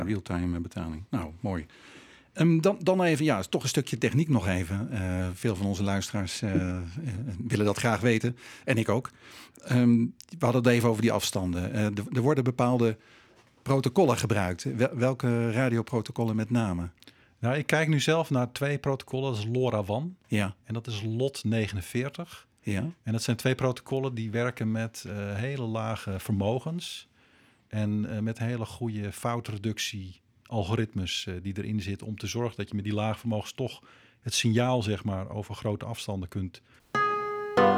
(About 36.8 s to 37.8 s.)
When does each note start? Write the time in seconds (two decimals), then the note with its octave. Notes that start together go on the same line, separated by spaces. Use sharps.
36.95 G#4
37.57 G2 B3 F4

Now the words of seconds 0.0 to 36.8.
real-time betaling. Nou, mooi. Um, dan, dan even, ja, toch een stukje techniek nog even. Uh, veel van onze luisteraars willen dat graag weten. En ik ook. Um, we hadden het even over die afstanden. Er worden bepaalde protocollen gebruikt. Welke radioprotocollen met name? Nou, ik kijk nu zelf naar twee protocollen. Dat is LoRaWAN. Ja. En dat is LOT 49. Ja. En dat zijn twee protocollen die werken met uh, hele lage vermogens. En uh, met hele goede foutreductie algoritmes uh, die erin zitten om te zorgen dat je met die lage vermogens toch het signaal zeg maar over grote afstanden kunt